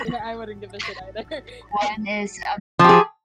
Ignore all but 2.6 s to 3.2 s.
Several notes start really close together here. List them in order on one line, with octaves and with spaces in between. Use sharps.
F3 G4 G#4